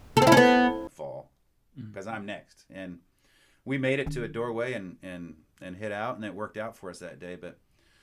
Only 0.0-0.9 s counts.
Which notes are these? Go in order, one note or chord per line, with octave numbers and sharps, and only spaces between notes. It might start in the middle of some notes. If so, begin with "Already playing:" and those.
A4
C4
E4
C#4
B3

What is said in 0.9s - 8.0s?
fall? Mm-hmm. Because I'm next, and we made it to a doorway and and and hit out, and it worked out for us that day, but.